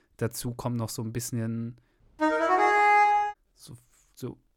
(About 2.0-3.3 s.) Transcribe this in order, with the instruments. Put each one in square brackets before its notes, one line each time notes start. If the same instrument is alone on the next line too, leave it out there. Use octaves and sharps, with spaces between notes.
[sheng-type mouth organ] D#4
A#4
E4
F#4
G#4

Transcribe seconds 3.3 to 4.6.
so, so,